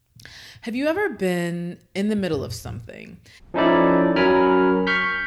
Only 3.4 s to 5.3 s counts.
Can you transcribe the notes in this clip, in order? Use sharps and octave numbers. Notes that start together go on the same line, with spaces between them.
F3 C#4 D#4 E4 A4 D5
F#3 C#4 A#4 G#5 B5 F6
C#6 F6 G6 B6